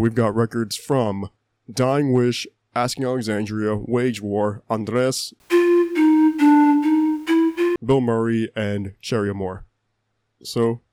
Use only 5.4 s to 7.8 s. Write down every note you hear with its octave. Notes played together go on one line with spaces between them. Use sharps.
F4
D#4
D4
D#4
E4
F4